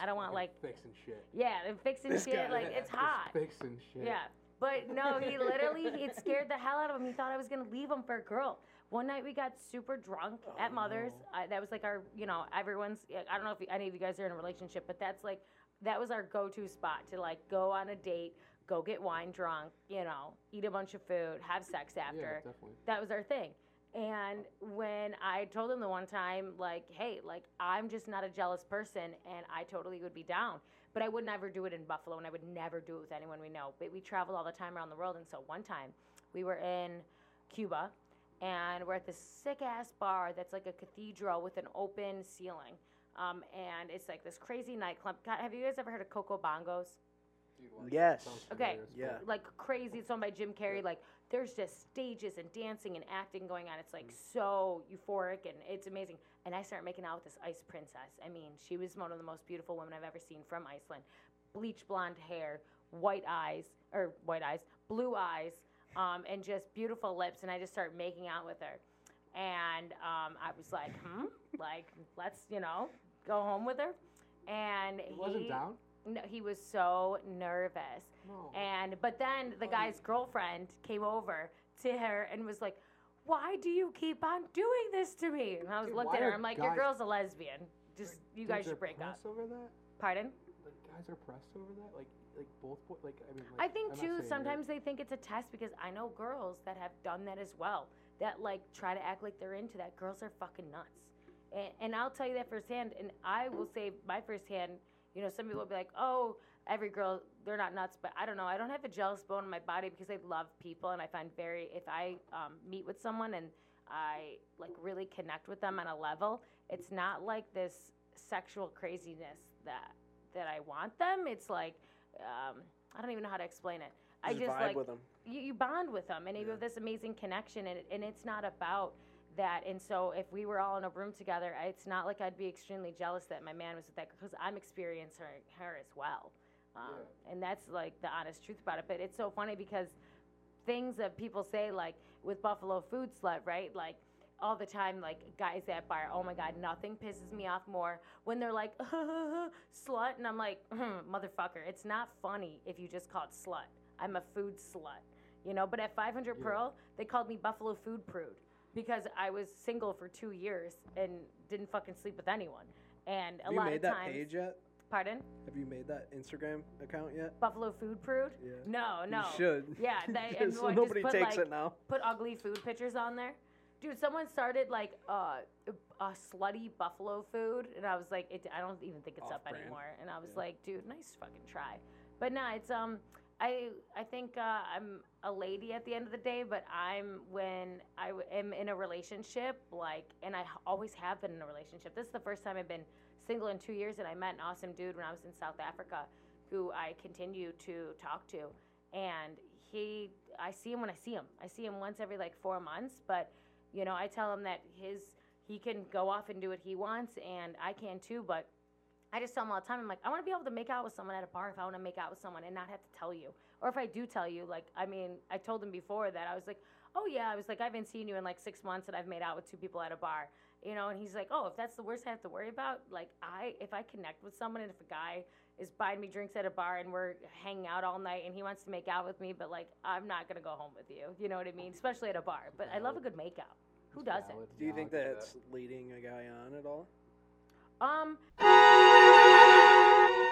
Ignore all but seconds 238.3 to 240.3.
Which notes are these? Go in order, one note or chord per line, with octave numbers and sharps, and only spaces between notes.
F#4 G#4 B4 A#5